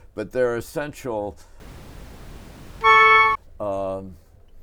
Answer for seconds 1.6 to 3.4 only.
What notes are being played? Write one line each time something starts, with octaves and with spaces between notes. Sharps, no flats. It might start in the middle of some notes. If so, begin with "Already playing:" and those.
A4 C#6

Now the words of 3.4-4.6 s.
um,